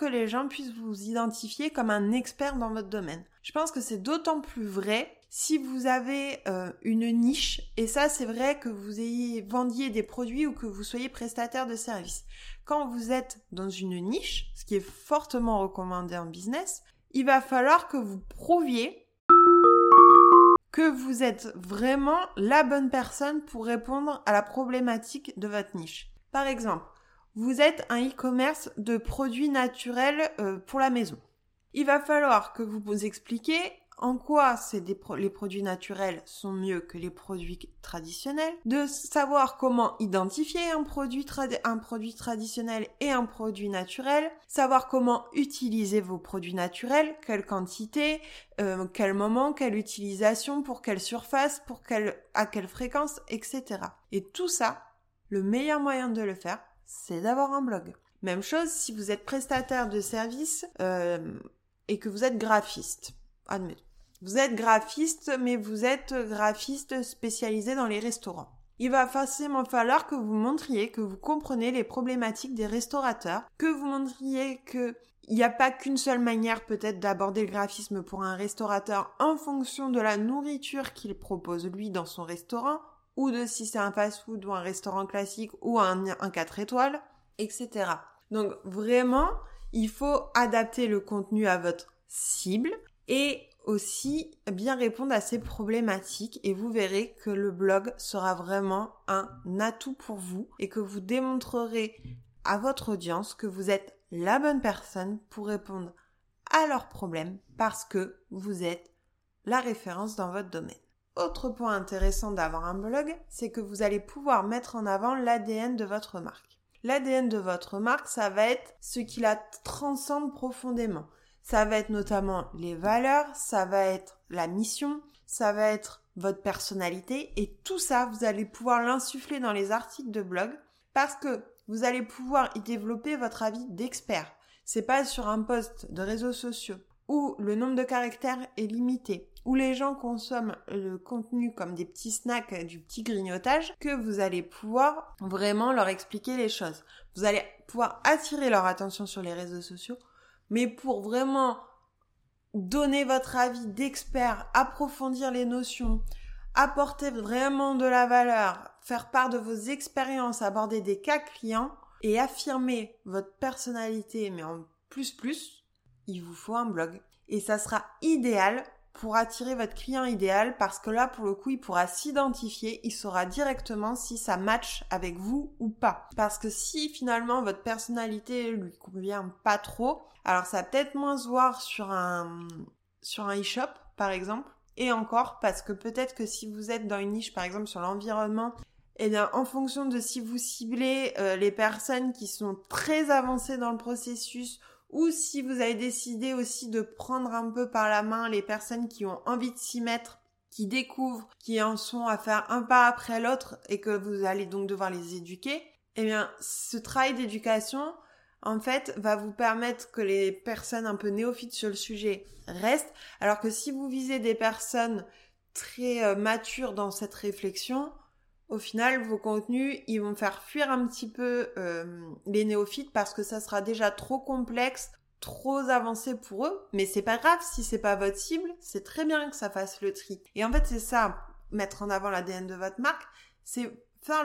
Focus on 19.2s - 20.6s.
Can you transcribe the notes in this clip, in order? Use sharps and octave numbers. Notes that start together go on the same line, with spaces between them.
F4 E6
F4
A#4 D#6
F4
C#6
F4 D6
D#6
F4 D6
F4 C6